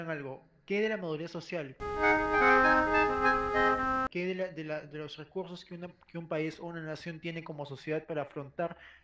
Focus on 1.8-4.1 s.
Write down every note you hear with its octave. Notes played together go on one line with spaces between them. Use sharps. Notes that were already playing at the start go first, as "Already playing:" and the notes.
Already playing: G#4
D#4
F#5
G#4
G5
C4 F#5
G5
D#4 G#5
G#4
A5
C4
G#5
G#4
C4 D#5
C4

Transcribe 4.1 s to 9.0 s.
¿Qué de, la- de la- de los recursos que, una- que un país o una nación tiene como sociedad para afrontar